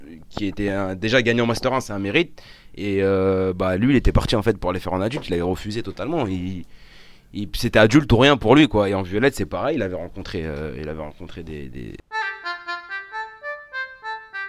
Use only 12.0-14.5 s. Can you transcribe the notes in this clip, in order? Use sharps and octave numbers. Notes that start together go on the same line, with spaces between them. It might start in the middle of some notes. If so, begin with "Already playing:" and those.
A4
G4
F4
F4
G4
A4
D5
C5
A4
G4